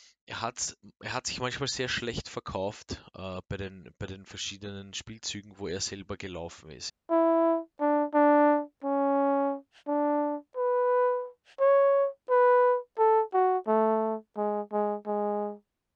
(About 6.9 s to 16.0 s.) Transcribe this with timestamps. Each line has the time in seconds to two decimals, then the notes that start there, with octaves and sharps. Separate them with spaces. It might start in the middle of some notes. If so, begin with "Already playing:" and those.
7.11 E4
7.80 D4
8.14 D4
8.83 C#4
9.88 D4
10.57 B4
11.60 C#5
12.30 B4
12.99 A4
13.34 F#4
13.68 A3
14.37 G#3
14.72 G#3
15.06 G#3